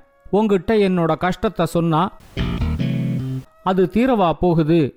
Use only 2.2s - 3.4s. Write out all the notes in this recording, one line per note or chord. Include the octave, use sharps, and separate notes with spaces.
F1 A#1 C3
D#1 D#2 A#3
C3 E3 F#3 A3
C3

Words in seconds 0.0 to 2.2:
உங்ககிட்ட என்னோட கஷ்டத்தை சொன்னா